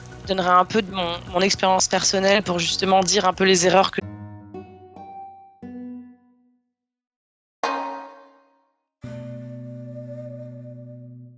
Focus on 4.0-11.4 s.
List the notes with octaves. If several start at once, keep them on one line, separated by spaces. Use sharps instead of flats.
G#2
F#4
G5
B3
C#4 D#4 F4
B2 A3 D5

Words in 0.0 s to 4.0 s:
donnerai un peu de mon, expérience personnelle pour justement dire un peu les erreurs que